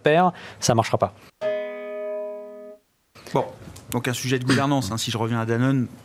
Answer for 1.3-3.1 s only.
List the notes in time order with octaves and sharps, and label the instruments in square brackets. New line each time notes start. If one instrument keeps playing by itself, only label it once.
[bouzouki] G#3 B3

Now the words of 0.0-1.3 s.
pair, ça ne marchera pas.